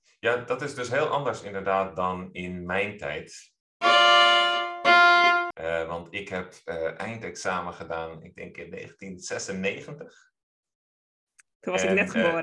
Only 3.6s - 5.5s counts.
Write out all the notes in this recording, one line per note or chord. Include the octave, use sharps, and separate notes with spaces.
F4 D5
F4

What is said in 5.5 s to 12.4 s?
Uh, want ik heb eindexamen gedaan, ik denk in 1996. Toen was ik net eh, geboren.